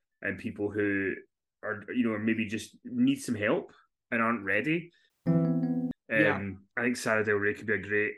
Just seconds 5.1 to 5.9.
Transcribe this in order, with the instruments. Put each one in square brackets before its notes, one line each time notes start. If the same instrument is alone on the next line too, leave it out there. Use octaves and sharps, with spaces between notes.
[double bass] E3 [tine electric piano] C4
[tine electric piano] B3
B3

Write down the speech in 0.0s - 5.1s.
and people who are, you know, maybe just need some help and aren't ready.